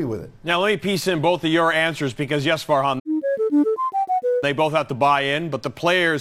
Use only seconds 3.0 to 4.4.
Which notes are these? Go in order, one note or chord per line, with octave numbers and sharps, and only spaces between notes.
D#4
C#5
A4
D4
A4
C6
G5
F#5
B4